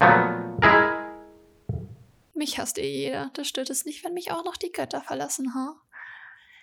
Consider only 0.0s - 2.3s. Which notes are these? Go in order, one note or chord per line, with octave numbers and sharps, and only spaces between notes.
A#2 F3 F#3 A3 B3
G#3 E4 G#4 A#4